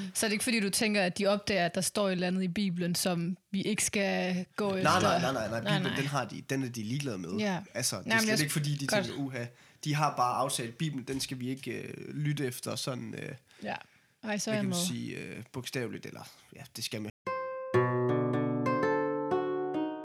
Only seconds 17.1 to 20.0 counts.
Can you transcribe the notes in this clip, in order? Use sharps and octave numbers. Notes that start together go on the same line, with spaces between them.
C5
B2
D3
D3
C5
A4
F#4
D#4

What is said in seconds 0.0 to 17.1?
Mm. Så er det ikke fordi, du tænker, at de opdager, at der står et eller andet i Bibelen, som vi ikke skal gå efter? Nej, nej, nej, nej, nej. nej, Bibelen, nej. den, har de, den er de ligeglade med. Ja. Altså, det Nej, er slet jeg- ikke fordi, de godt. tænker, uha, de har bare aftalt, Bibelen, den skal vi ikke øh, lytte efter sådan, øh, Ja. Ej, så er hvad jeg kan man sige, øh, bogstaveligt, eller, ja, det skal man